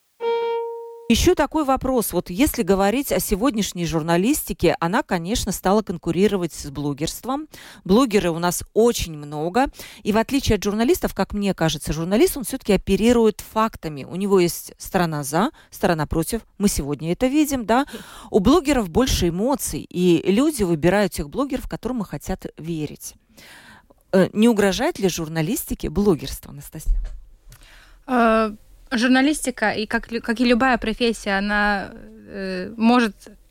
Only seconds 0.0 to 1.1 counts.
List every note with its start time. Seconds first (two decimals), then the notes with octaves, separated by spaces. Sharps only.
0.22 A#4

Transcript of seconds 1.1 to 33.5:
Еще такой вопрос. Вот если говорить о сегодня сегодняшней журналистике, она, конечно, стала конкурировать с блогерством. Блогеры у нас очень много. И в отличие от журналистов, как мне кажется, журналист, он все-таки оперирует фактами. У него есть сторона за, сторона против. Мы сегодня это видим, да. У блогеров больше эмоций, и люди выбирают тех блогеров, которым мы хотят верить. Э, не угрожает ли журналистике блогерство, Анастасия? Э, журналистика, и как, как и любая профессия, она э, может